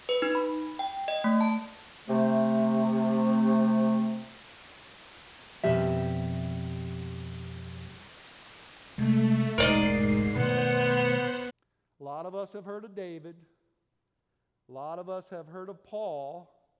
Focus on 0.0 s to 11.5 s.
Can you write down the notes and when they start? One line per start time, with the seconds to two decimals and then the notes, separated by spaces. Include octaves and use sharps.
0.09 B4
0.22 D#4
0.35 B5
0.79 G5
1.08 D#5
1.24 A3
1.41 A5
2.09 C3 A3
5.64 F2 B2 G3 G4 E5
8.98 C3 G#3 A3
9.58 E1 A1 G#2 G3 A#4 D5 D#5 C7
10.36 B2 D#3 A3 B3 C5 F#5